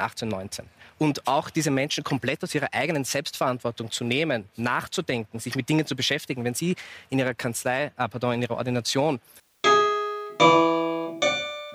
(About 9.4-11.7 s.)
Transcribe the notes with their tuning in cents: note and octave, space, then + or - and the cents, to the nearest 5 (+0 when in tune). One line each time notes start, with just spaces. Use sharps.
G#4 +0 E5 -25
E3 +0 D5 +20
D5 +15 F#5 +0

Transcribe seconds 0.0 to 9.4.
18, 19. Und auch diese Menschen komplett aus ihrer eigenen Selbstverantwortung zu nehmen, nachzudenken, sich mit Dingen zu beschäftigen. Wenn Sie in Ihrer Kanzlei, äh, pardon, in Ihrer Ordination